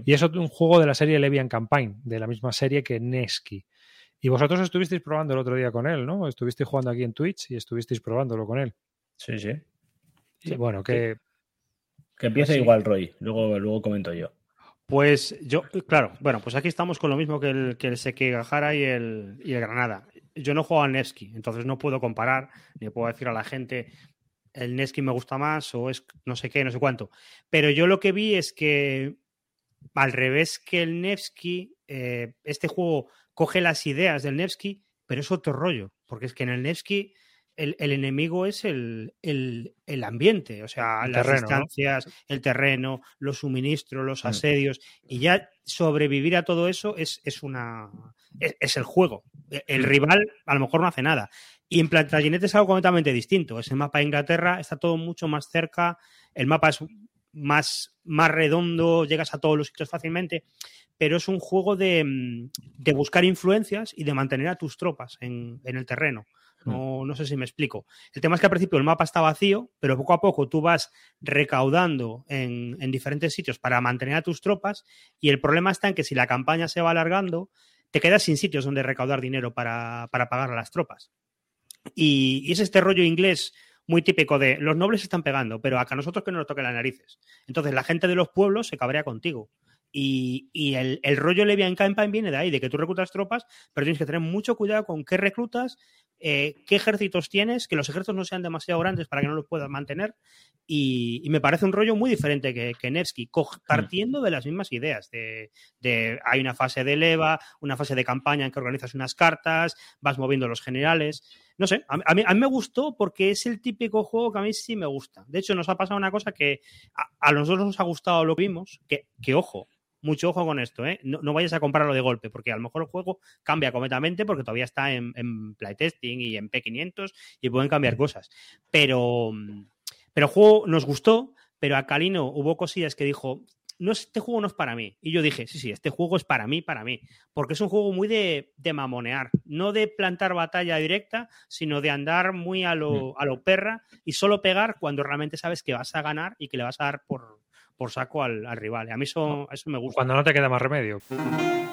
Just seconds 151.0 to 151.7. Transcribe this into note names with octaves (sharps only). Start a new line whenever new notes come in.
C3
D#3
B2
D#3
F4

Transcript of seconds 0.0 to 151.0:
Y es un juego de la serie Levian Campaign, de la misma serie que Nesky. Y vosotros estuvisteis probando el otro día con él, ¿no? Estuvisteis jugando aquí en Twitch y estuvisteis probándolo con él. Sí, sí. Y bueno, que que empiece igual, Roy. Luego, luego comento yo. Pues yo, claro, bueno, pues aquí estamos con lo mismo que el, que el Sekigahara y el, y el Granada. Yo no juego al Nevsky, entonces no puedo comparar, ni puedo decir a la gente el Nevsky me gusta más o es no sé qué, no sé cuánto. Pero yo lo que vi es que, al revés que el Nevsky, eh, este juego coge las ideas del Nevsky, pero es otro rollo, porque es que en el Nevsky el, enemigo es el, ambiente, o sea, las distancias, el terreno, los suministros, los mm. asedios, y ya sobrevivir a todo eso es, es una es, el juego. E, el mm. rival a lo mejor no hace nada. Y en Plantagenet es algo completamente distinto. Ese mapa de Inglaterra está todo mucho más cerca, el mapa es más, más redondo, llegas a todos los sitios fácilmente, pero es un juego de, de buscar influencias y de mantener a tus tropas en, en el terreno. No, sé si me explico. El tema es que al principio el mapa está vacío, pero poco a poco tú vas recaudando en, diferentes sitios para mantener a tus tropas y el problema está en que si la campaña se va alargando, te quedas sin sitios donde recaudar dinero para, pagar a las tropas. Y, es este rollo inglés muy típico de los nobles están pegando, pero acá nosotros que no nos toquen las narices. Entonces la gente de los pueblos se cabrea contigo. Y, el, el, rollo Levian Campaign viene de ahí, de que tú reclutas tropas, pero tienes que tener mucho cuidado con qué reclutas, eh, qué ejércitos tienes, que los ejércitos no sean demasiado grandes para que no los puedas mantener. Y, me parece un rollo muy diferente que, que Nevsky, partiendo de las mismas ideas. De, hay una fase de leva, una fase de campaña en que organizas unas cartas, vas moviendo los generales. No sé, a, mí, me gustó porque es el típico juego que a mí sí me gusta. De hecho, nos ha pasado una cosa que a, nosotros nos ha gustado lo que vimos, que, que ojo, mucho ojo con esto, ¿eh? No, vayas a comprarlo de golpe, porque a lo mejor el juego cambia completamente porque todavía está en, playtesting y en P500 y pueden cambiar cosas. Pero, pero el juego nos gustó, pero a Calino hubo cosillas que dijo, no, este juego no es para mí. Y yo dije, sí, sí, este juego es para mí, para mí. Porque es un juego muy de, de mamonear, no de plantar batalla directa, sino de andar muy a lo, a lo perra y solo pegar cuando realmente sabes que vas a ganar y que le vas a dar por, por saco al, rival. A mí eso, eso me gusta. Cuando no te queda más remedio.